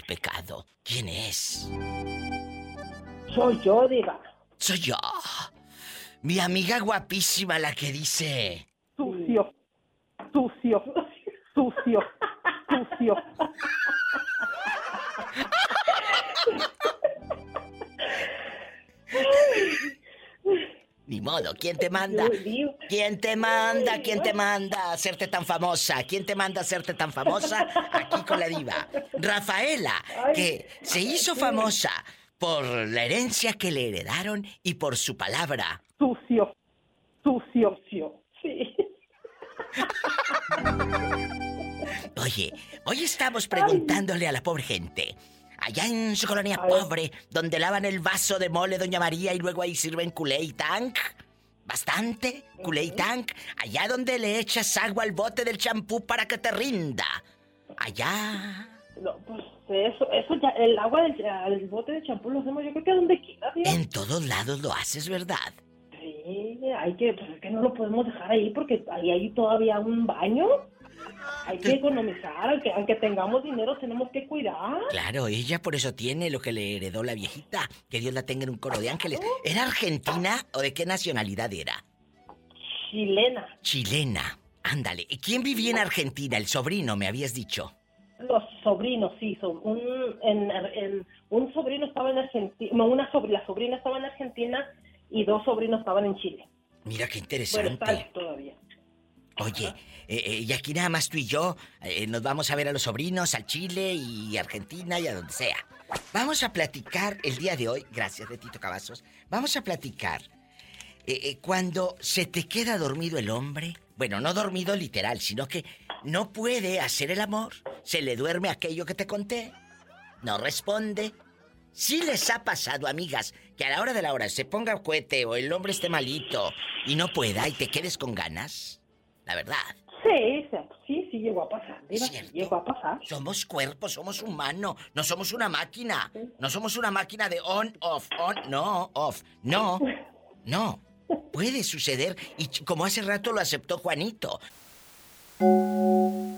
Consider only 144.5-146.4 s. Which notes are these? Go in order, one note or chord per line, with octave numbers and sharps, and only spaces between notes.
G#3 F#4 C#5 F#5